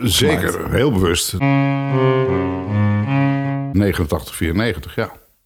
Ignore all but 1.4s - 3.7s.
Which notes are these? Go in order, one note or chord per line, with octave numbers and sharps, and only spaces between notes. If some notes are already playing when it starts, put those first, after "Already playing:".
Already playing: C#3
C3
F#2
G#2
C#3